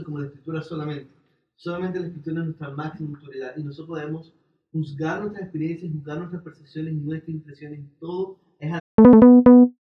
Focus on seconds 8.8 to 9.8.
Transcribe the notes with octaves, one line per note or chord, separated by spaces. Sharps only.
A3
B3
A3
B3
B3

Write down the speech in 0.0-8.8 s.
como la escritura solamente. Solamente la escritura es nuestra máxima autoridad y nosotros podemos juzgar nuestras experiencias, juzgar nuestras percepciones y nuestras impresiones. Todo es a